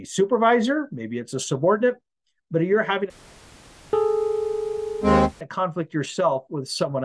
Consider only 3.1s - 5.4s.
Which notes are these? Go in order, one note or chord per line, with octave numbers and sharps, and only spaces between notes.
G#4 A4
D#2 G#3 C4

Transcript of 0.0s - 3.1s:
supervisor, maybe it's a subordinate, but you're having